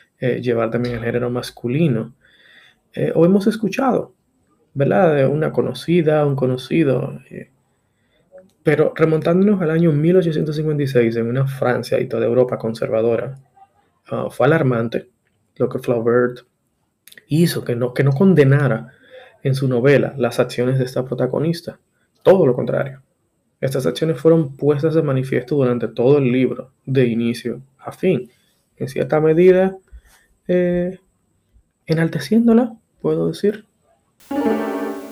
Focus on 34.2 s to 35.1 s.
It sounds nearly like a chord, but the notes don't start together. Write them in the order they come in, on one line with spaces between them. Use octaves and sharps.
C#4 D4 A#4 A3 G4